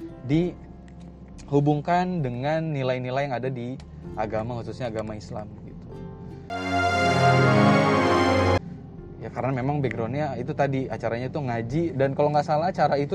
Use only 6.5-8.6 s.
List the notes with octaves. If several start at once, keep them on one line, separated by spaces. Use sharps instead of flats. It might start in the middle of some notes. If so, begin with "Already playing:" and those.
Already playing: F#2 F5
C3 F3 G#3
G#2 D#3 G#3 C#4 C#6
F#2 F3 C4 C6
F#2 G#5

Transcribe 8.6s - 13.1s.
Ya karena memang backgroundnya itu tadi acaranya itu ngaji dan kalau nggak salah acara itu